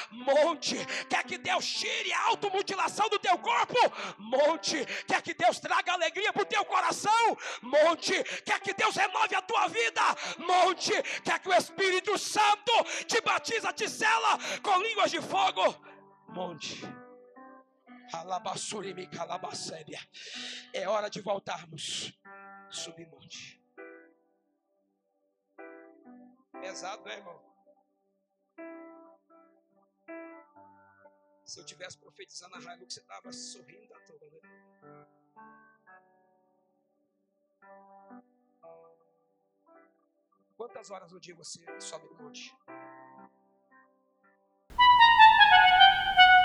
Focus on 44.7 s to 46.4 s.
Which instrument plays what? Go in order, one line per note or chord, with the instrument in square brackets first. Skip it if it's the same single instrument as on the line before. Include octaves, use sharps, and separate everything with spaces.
[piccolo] B5
A#5
A5
G#5
F#5
F#5
G5
F#5